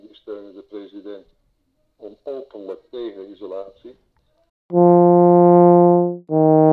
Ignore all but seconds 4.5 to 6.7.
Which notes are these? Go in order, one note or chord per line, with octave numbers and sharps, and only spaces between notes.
F3
D#3